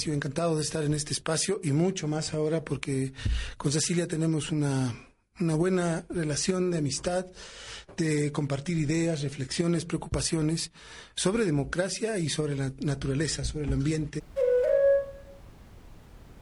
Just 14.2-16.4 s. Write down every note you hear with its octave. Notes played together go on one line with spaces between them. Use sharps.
C#5
B4
D#5
C#5